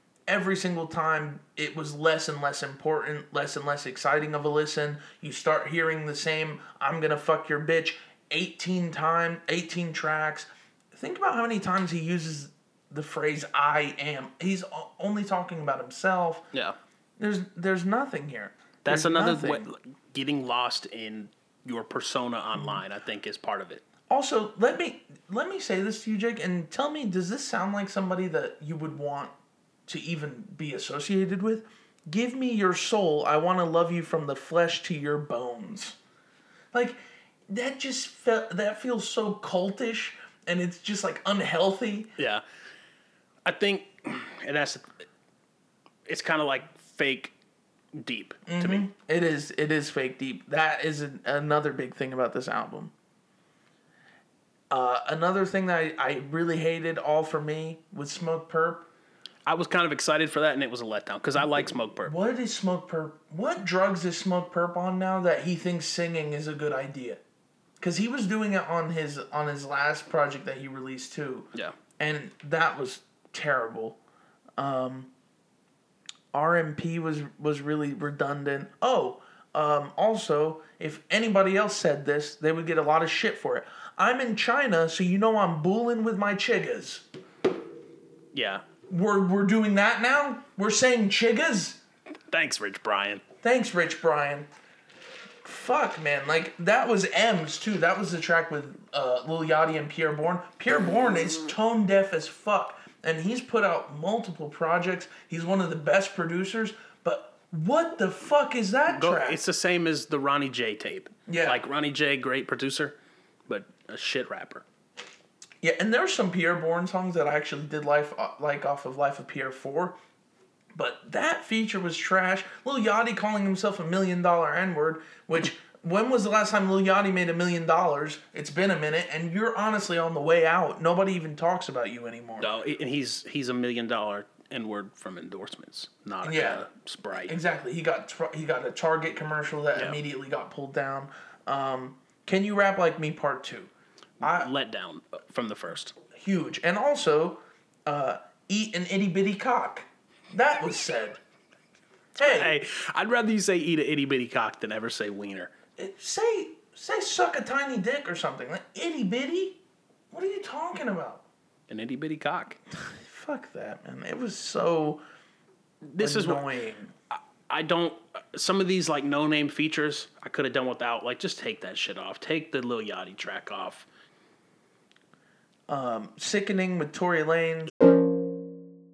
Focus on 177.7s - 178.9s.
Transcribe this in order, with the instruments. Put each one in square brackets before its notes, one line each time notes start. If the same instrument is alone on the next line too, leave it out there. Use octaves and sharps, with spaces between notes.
[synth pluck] F3 C#4 D4 A#4 C5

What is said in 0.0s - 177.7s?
every single time it was less and less important, less and less exciting of a listen. You start hearing the same "I'm gonna fuck your bitch" 18 time, 18 tracks. Think about how many times he uses the phrase "I am." He's only talking about himself. Yeah. There's there's nothing here. That's There's another nothing. way, getting lost in your persona online. I think is part of it. Also, let me let me say this to you, Jake, and tell me, does this sound like somebody that you would want to even be associated with? Give me your soul. I want to love you from the flesh to your bones. Like that just felt that feels so cultish, and it's just like unhealthy. Yeah, I think, and that's it's kind of like fake deep to me. It is it is fake deep. That is an, another big thing about this album. Uh, another thing that I, I really hated all for me was Smokepurpp. I was kind of excited for that, and it was a letdown because I like Smokepurpp. What is Smokepurpp? What drugs is Smokepurpp on now that he thinks singing is a good idea? Because he was doing it on his on his last project that he released too, Yeah, and that was terrible. Um, RMP was was really redundant. Oh, um, also, if anybody else said this, they would get a lot of shit for it. I'm in China, so you know I'm booling with my chiggas. yeah. We're we're doing that now. We're saying chiggas. Thanks, Rich Brian. Thanks, Rich Brian. Fuck, man. Like, that was M's, too. That was the track with uh, Lil Yachty and Pierre Bourne. Pierre Bourne is tone deaf as fuck. And he's put out multiple projects. He's one of the best producers. But what the fuck is that Go, track? it's the same as the Ronnie J tape. Yeah. like Ronnie J, great producer, but a shit rapper. yeah, and there's some Pierre Bourne songs that I actually did life, uh, like off of Life of Pierre 4. But that feature was trash. Lil Yachty calling himself a million dollar N word, which when was the last time Lil Yachty made a million dollars? It's been a minute, and you're honestly on the way out. Nobody even talks about you anymore. No, and he's he's a million dollar N word from endorsements, not Yeah. uh, Sprite. Exactly. He got he got a Target commercial that Yeah. immediately got pulled down. Um, Can you rap like me? Part two. I, Let down from the first. huge, and also uh, eat an itty bitty cock. That was said. Hey, Hey, I'd rather you say eat an itty bitty cock than ever say wiener. Say say suck a tiny dick or something. Like itty bitty. What are you talking about? An itty bitty cock. Fuck that, man. It was so This is annoying. I don't. Some of these like no name features I could have done without. Like just take that shit off. Take the Lil Yachty track off. Um, Sickening with Tory Lanez.